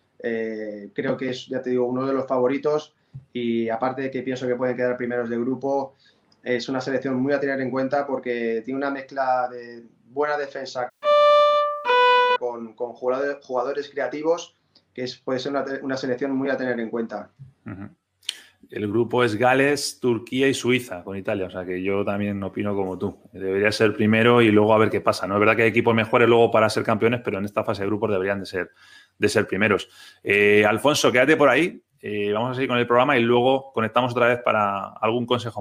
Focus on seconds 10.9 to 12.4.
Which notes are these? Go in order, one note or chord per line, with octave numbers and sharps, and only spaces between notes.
D5
B4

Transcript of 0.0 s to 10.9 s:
Eh, creo que es, ya te digo, uno de los favoritos y aparte de que pienso que pueden quedar primeros de grupo, es una selección muy a tener en cuenta porque tiene una mezcla de buena defensa